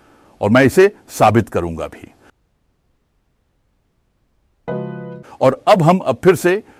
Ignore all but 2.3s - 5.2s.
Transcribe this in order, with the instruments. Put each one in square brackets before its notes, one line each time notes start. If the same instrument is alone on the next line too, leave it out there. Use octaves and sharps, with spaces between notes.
[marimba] C#3 G#3 F#4 [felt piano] F3 B4 D#5